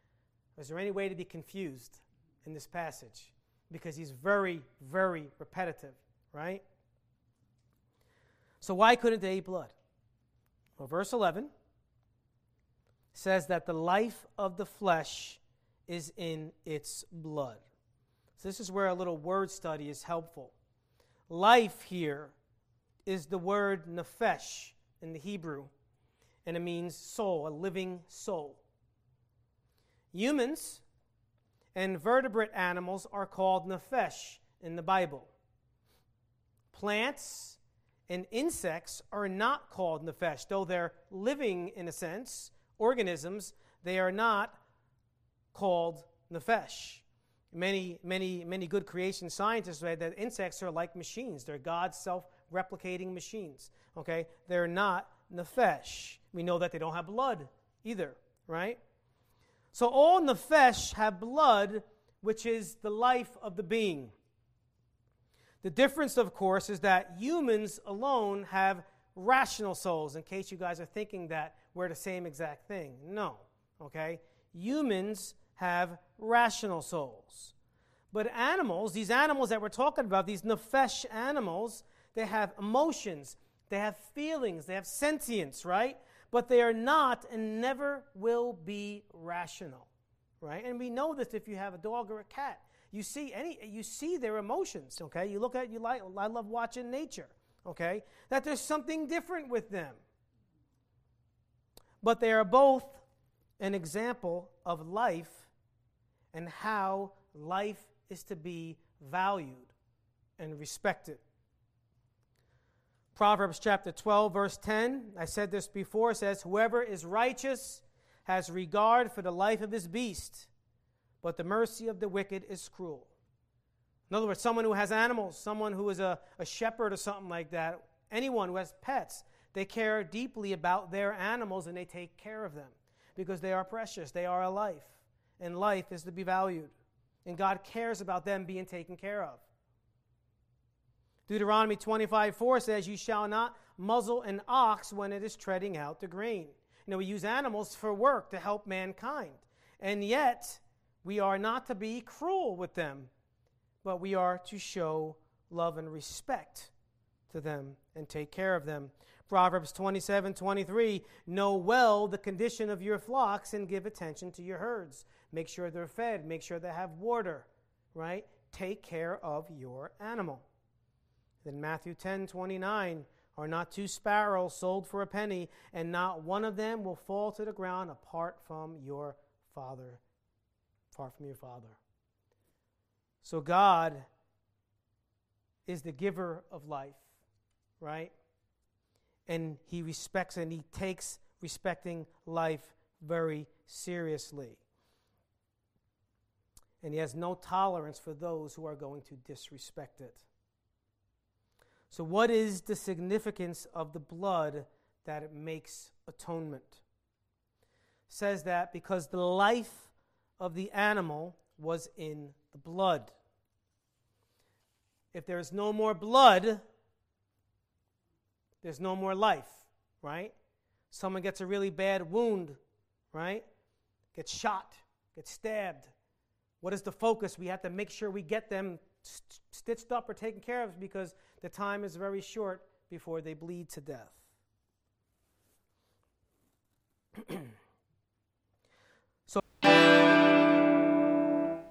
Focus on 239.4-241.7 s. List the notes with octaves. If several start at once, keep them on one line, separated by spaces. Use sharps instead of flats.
E3 G3 D4